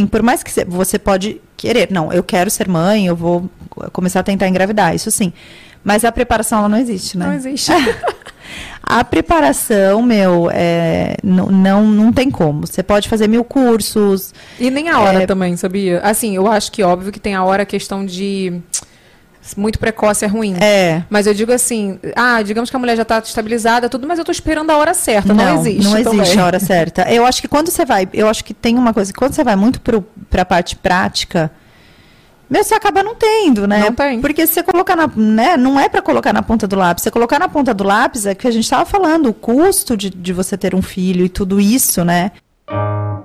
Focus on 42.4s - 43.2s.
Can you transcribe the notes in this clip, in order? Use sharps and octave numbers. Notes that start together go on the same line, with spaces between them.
G#2 D#4 D5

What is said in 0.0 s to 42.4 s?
por mais que cê- você pode querer, não, eu quero ser mãe, eu vou começar a tentar engravidar, isso sim. Mas a preparação, ela não existe, né? Não existe. A preparação, meu, é, n- não, não tem como. Você pode fazer mil cursos. E nem a hora É. também, sabia? Assim, eu acho que óbvio que tem a hora a questão de muito precoce é ruim. É. Mas eu digo assim, ah, digamos que a mulher já está estabilizada, tudo, mas eu tô esperando a hora certa. Não, existe. Não existe também. a hora certa. Eu acho que quando você vai, eu acho que tem uma coisa, que quando você vai muito para a parte prática, meu, você acaba não tendo, né? Não tem. Porque se você colocar na, né, não é para colocar na ponta do lápis. Você colocar na ponta do lápis é que a gente estava falando, o custo de, de você ter um filho e tudo isso, né?